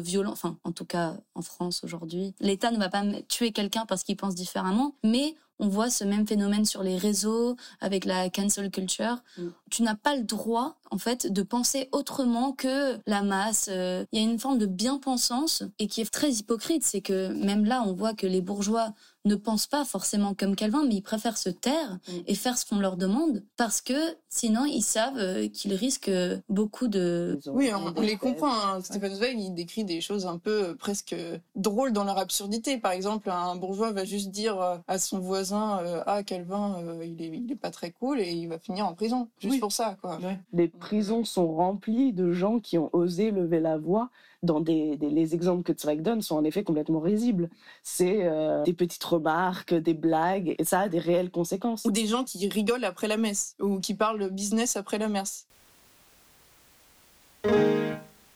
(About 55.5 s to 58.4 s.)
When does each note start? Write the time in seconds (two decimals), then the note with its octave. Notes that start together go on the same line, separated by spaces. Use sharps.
57.44 G#3
57.48 A#3
57.52 G#4
57.56 D#3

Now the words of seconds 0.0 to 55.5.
violence. Enfin, en tout cas, en France aujourd'hui, l'État ne va pas tuer quelqu'un parce qu'il pense différemment, mais on voit ce même phénomène sur les réseaux avec la cancel culture. Mm. Tu n'as pas le droit, en fait, de penser autrement que la masse. Euh, Il y a une forme de bien-pensance et qui est très hypocrite. C'est que même là, on voit que les bourgeois ne pensent pas forcément comme Calvin, mais ils préfèrent se taire Mm. et faire ce qu'on leur demande parce que sinon ils savent euh, qu'ils risquent euh, beaucoup de Oui, on, on les comprend. Hein. Stephen Zweig, il décrit des choses un peu euh, presque drôles dans leur absurdité. Par exemple, un bourgeois va juste dire à son voisin Ah, Calvin, il, est, il est pas très cool et il va finir en prison. Juste Oui. pour ça, quoi. Les prisons sont remplies de gens qui ont osé lever la voix. Dans des, des- les exemples que Zweig donne sont en effet complètement risibles. C'est euh, des petites remarques, des blagues, et ça a des réelles conséquences. Ou des gens qui rigolent après la messe, ou qui parlent business après la messe.